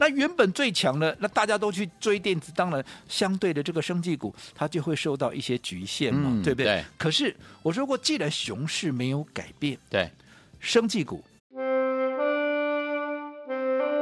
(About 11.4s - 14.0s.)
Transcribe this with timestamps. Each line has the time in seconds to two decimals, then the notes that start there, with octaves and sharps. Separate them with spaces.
11.53 C4
12.18 D4
13.48 C4
13.80 D4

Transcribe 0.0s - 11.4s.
那原本最强的，那大家都去追电子，当然相对的这个生技股，它就会受到一些局限嘛，嗯对不对？对。可是我说过，既然熊市没有改变，对，生技股